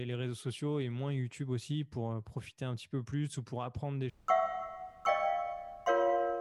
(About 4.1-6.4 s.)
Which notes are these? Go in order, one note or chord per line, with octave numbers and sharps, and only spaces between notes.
E5 F#5 C#6 E6
D5 D#5 F5 G5 C#6 E6
F4 A#4 C#5 F5 C6